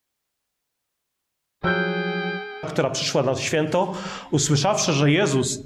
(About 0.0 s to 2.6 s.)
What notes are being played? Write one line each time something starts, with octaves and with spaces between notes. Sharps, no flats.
F3 F#3 G#4 G5 E6 F#6 G6